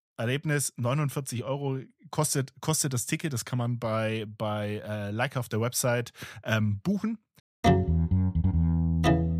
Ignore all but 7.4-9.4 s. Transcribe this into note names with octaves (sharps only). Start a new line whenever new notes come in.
F#2 C#3 F#3 A#3
E2
F#2
E2
F#2
E2
C#3 E3 B3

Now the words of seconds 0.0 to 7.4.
Erlebnis 49 Euro kostet kostet das Ticket. Das kann man bei bei äh, Leica auf der Website ähm, buchen